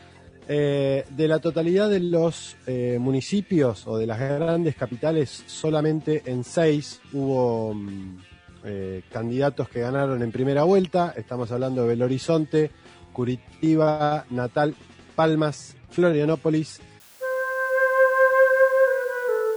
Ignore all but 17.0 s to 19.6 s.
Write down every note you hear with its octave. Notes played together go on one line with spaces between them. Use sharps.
C5
B4
B4
A4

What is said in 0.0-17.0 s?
Eh, de la totalidad de los eh, municipios o de las grandes capitales, solamente en seis hubo mm, candidatos que ganaron en primera vuelta. Estamos hablando de Belo Horizonte, Curitiba, Natal, Palmas, Florianópolis